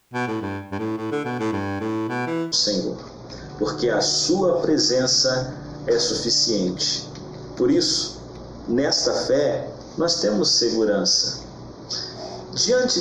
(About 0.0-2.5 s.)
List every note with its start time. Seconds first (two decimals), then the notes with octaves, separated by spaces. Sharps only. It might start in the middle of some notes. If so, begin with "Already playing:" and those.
0.14 B2
0.28 A2
0.42 G2
0.72 G2
0.79 A2
0.97 A2
1.11 D3
1.25 B2
1.39 A2
1.52 G2
1.81 A2
2.09 B2
2.27 E3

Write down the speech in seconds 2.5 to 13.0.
Senhor porque a sua presença é suficiente. Por isso, nesta fé, nós temos segurança. Diante